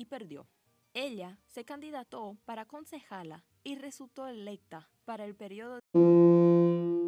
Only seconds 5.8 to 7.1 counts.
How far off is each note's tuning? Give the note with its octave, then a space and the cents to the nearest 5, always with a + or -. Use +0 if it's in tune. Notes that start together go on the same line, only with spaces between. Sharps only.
F3 -30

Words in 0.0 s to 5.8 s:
perdió. Ella se candidató para concejala y resultó electa para el periodo